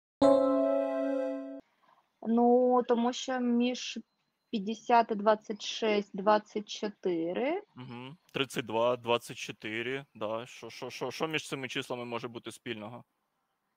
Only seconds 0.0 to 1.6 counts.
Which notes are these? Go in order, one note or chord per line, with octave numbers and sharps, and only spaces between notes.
C#4 C5 E5